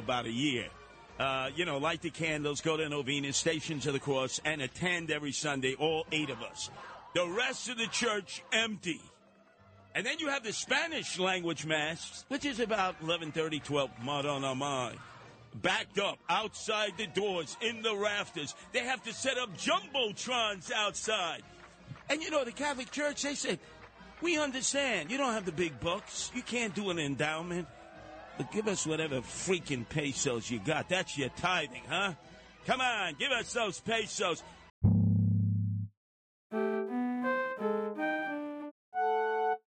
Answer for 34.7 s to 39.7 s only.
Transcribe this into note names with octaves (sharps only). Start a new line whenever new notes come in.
G#2 F3 G#3 A#3
A3 G4
B3
C5
G#3 A4
D#4 G5
D4
A3 F#5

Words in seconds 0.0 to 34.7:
about a year uh, you know, light the candles, go to Novena, stations of the cross, and attend every Sunday, all eight of us. The rest of the church empty. And then you have the Spanish language mass, which is about 11:30, 12, Maranamai. Backed up outside the doors, in the rafters. They have to set up jumbotrons outside. And you know, the Catholic Church, they say, we understand. You don't have the big bucks. You can't do an endowment. But give us whatever freaking pesos you got. That's your tithing, huh? Come on, give us those pesos.